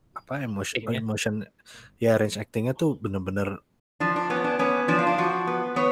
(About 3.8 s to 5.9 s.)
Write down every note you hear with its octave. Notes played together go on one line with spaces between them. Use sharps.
F3 D4
D4
B3 C#4
D4
B3 C#4
F3 D4
F4
D4
F3 F#4
B3
B3 C#5